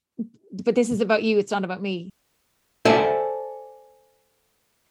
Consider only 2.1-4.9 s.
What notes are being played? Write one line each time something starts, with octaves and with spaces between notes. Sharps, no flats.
A4 C5 D5 E5 G#5 A5